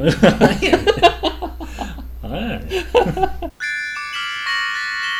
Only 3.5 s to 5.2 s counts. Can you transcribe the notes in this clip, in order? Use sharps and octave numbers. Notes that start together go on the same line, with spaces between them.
F#6 G#6 A6 C7 D7
D6 C#7 E7
D6 F6 B6 E7 F#7
C#6 A#6 B6 C#7 F#7
F#6 A6 B6
B6 E7 G7